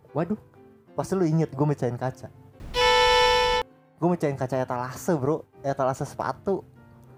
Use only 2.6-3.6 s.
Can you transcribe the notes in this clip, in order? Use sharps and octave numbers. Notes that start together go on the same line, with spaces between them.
A4 B4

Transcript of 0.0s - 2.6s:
Waduh. Pasti lu inget gue mecahin kaca.